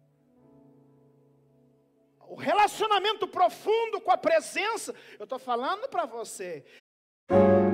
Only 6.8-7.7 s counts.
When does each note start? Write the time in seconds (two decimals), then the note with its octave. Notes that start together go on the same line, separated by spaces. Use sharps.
7.31 G2 A3 F4 F#4 G#4 C#5